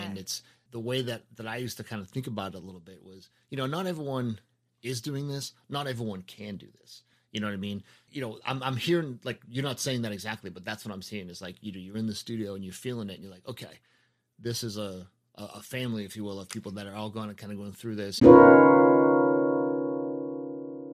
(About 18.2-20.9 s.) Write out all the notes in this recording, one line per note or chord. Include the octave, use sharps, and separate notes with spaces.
C#4 D#4 F4 A#4 B4 C#5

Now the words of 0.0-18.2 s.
And it's the way that that I used to kind of think about it a little bit was, you know, not everyone is doing this, not everyone can do this. You know what I mean? You know, I'm I'm hearing like you're not saying that exactly, but that's what I'm seeing is like you know, you're in the studio and you're feeling it and you're like, okay, this is a a, family, if you will, of people that are all going kind of going through this.